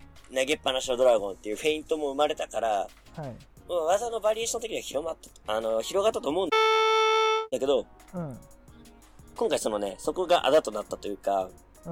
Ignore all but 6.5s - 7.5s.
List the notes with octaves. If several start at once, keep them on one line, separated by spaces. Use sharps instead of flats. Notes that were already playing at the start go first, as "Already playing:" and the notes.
A4